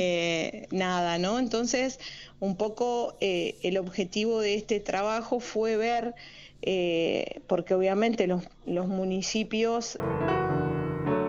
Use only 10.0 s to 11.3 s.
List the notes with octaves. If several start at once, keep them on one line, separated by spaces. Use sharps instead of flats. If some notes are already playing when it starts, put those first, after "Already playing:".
Already playing: F#1 E2 E3 A3
A4
E4
F#4
F#1 E2 D3
D3 F#3 A3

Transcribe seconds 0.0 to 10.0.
nada, ¿no? Entonces, un poco el objetivo de este trabajo fue ver eh, porque obviamente los, municipios